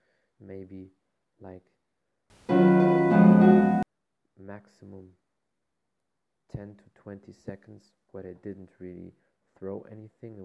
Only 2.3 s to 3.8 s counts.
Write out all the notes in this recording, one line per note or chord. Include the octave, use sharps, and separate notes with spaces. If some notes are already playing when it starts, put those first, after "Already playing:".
D#3 F#3 C#4 F4 B4
B4
F2 F3 G#3 B3
F#4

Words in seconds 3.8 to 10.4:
maximum 10 to 20 seconds where they didn't really throw anything.